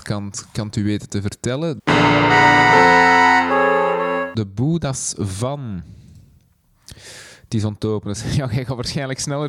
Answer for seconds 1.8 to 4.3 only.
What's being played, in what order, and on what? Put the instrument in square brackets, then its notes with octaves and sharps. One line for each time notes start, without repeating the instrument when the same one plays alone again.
[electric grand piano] A#1 E2 D3 [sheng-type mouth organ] G4
[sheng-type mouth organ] F#5 A#5 B5
[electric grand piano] F2 C4 A4
[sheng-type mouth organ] G#4 C#5
C#5